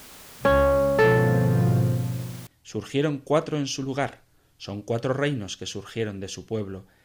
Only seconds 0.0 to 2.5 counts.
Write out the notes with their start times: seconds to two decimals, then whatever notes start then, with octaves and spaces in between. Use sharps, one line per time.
0.45 C#2 C#4
0.99 G#1 B2 F3 A4